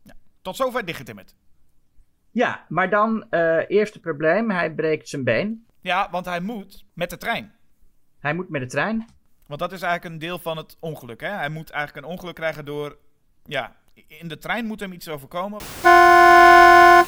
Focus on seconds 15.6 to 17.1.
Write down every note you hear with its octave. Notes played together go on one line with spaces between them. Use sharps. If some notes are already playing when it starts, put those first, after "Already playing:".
F4 F#5